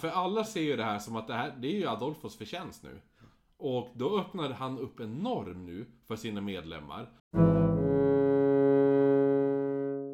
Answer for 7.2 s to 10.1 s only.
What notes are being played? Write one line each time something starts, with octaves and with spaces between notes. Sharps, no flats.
G#1 E3
C#3